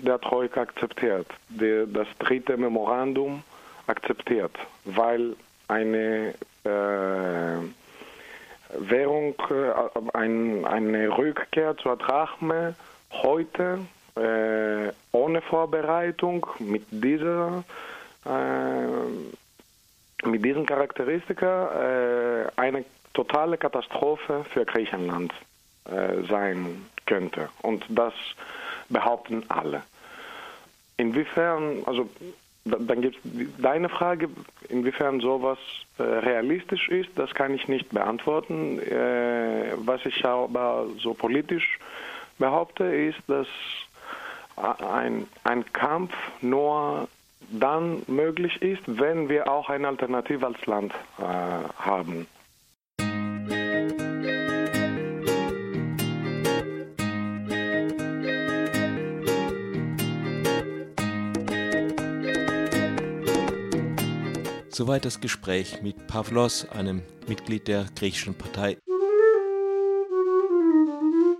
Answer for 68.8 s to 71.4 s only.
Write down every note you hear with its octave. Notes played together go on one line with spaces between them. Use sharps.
F#4
G4
G#4
A4
G4
F#4
F#4
G4
F4
E4
D#4
D4
D#4
E4
F4